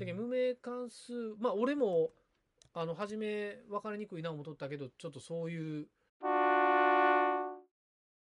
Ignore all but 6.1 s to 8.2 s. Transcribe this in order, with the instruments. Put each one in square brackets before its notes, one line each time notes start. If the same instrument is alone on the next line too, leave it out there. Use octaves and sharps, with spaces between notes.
[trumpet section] D4 F4 F#4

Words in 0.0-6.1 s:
だけど無名関数、まあ俺も、あの、初め分かりにくいな思っとったけど、ちょっとそういう